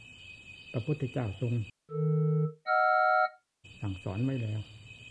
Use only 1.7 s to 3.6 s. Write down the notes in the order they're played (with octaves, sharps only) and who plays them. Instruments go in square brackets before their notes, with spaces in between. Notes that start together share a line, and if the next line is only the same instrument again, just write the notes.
[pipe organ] D#3 A4
D#5 F#5 E6 F6